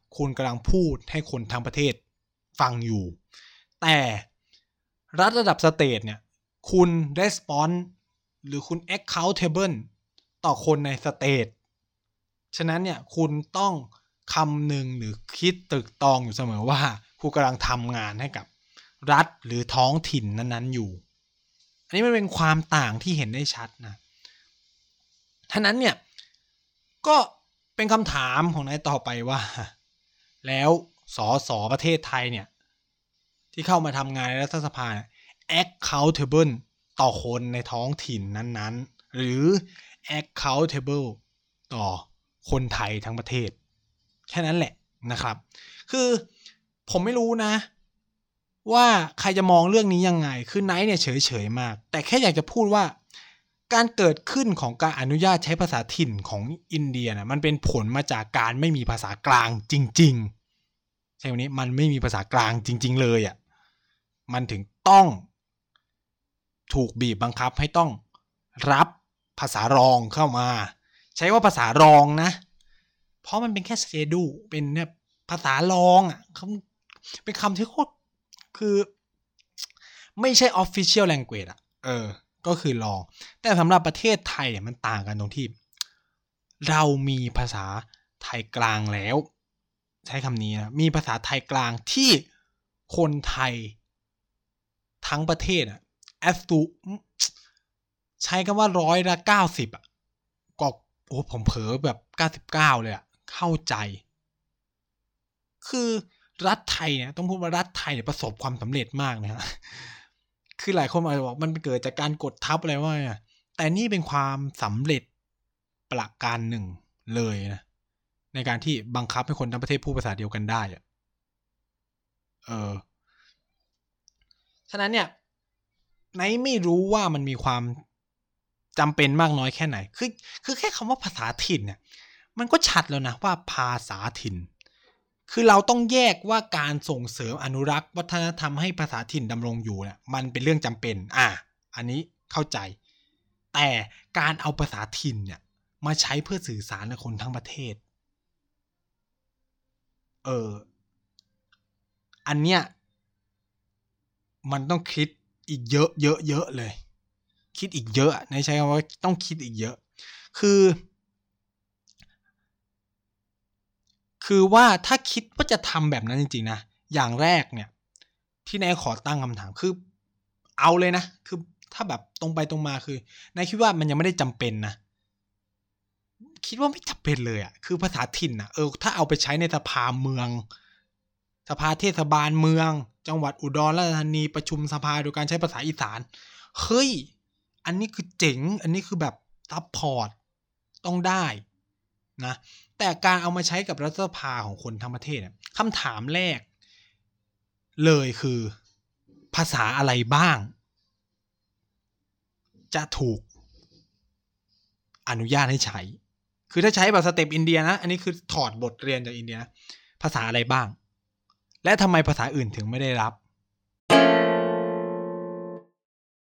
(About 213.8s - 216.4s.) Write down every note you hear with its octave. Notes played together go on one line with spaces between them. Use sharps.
F3 A3 A#3 C#4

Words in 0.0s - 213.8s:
คุณกำลังพูดให้คนทั้งประเทศฟังอยู่แต่รัฐระดับสเตทเนี่ย คุณ response หรือคุณ accountable ต่อคนในสเตทฉะนั้นเนี่ยคุณต้องคำหนึ่งหรือคิดตึกตองอยู่เสมอว่าคุณกำลังทำงานให้กับรัฐหรือท้องถิ่นนั้นๆอยู่อันนี้มันเป็นความต่างที่เห็นได้ชัดนะท่านั้นเนี่ยก็เป็นคำถามของนายต่อไปว่าแล้วสอสอประเทศไทยเนี่ยที่เข้ามาทำงานในรัฐสภา accountable ต่อคนในท้องถิ่นนั้นๆ หรือ accountable ต่อคนไทยทั้งประเทศแค่นั้นแหละนะครับคือผมไม่รู้นะว่าใครจะมองเรื่องนี้ยังไง คือไนท์เนี่ยเฉยๆมาก แต่แค่อยากจะพูดว่าการเกิดขึ้นของการอนุญาตใช้ภาษาถิ่นของอินเดียนะมันเป็นผลมาจากการไม่มีภาษากลางจริงๆ ใช่ไหมนี้มันไม่มีภาษากลางจริง ๆ เลยอะ่ะมันถึงต้องถูกบีบบังคับให้ต้องรับภาษารองเข้ามาใช้ว่าภาษารองนะเพราะมันเป็นแค่สเตดูเป็นเนี่ยภาษารองอะเขาเป็นคำที่โคตรคือ ไม่ใช่ official language อะ เออ ก็คือรองแต่สำหรับประเทศไทยเนี่ยมันต่างกันตรงที่เรามีภาษาไทยกลางแล้วใช้คำนี้นะ มีภาษาไทยกลางที่คนไทยทั้งประเทศอะแอสตูใช้คำว่าร้อยละเก้าสิบอะก็โอ้ผมเผลอแบบเก้าสิบเก้าเลยอะเข้าใจคือรัฐไทยเนี่ยต้องพูดว่ารัฐไทยเนี่ยประสบความสำเร็จมากนะฮะคือหลายคนอาจจะบอกมันเกิดจากการกดทับอะไรว่าแต่นี่เป็นความสำเร็จประการหนึ่งเลยนะในการที่บังคับให้คนทั้งประเทศพูดภาษาเดียวกันได้อะเออฉะนั้นเนี่ยไนไม่รู้ว่ามันมีความจำเป็นมากน้อยแค่ไหน คือคือแค่คำว่าภาษาถิ่นเนี่ยมันก็ชัดแล้วนะว่าภาษาถิ่นคือเราต้องแยกว่าการส่งเสริมอนุรักษ์วัฒนธรรมให้ภาษาถิ่นดำรงอยู่เนี่ยมันเป็นเรื่องจำเป็น อะอันนี้เข้าใจแต่การเอาภาษาถิ่นเนี่ยมาใช้เพื่อสื่อสารกับคนทั้งประเทศเอออันเนี้ยมันต้องคิดอีกเยอะเยอะเยอะเลยคิดอีกเยอะในใช้คำว่าต้องคิดอีกเยอะคือคือว่าถ้าคิดว่าจะทำแบบนั้นจริงๆนะอย่างแรกเนี่ยที่นายขอตั้งคำถามคือเอาเลยนะ คือถ้าแบบตรงไปตรงมาคือนายคิดว่ามันยังไม่ได้จำเป็นนะคิดว่าไม่จำเป็นเลยอะ่ะคือภาษาถิ่นอะ่ะเออถ้าเอาไปใช้ในสภาเมืองสภาเทศบาลเมืองจังหวัดอุบลราชธานีประชุมสภาโดยการใช้ภาษาอีสานเฮ้ยอันนี้คือเจ๋ง อันนี้คือแบบ support ต้องได้นะแต่การเอามาใช้กับรัฐสภาของคนทั้งประเทศคำถามแรกเลยคือภาษาอะไรบ้างจะถูกอนุญาตให้ใช้ คือถ้าใช้แบบ step อินเดียนะ อันนี้คือถอดบทเรียนจากอินเดียนะ ภาษาอะไรบ้างและทำไมภาษาอื่นถึงไม่ได้รับ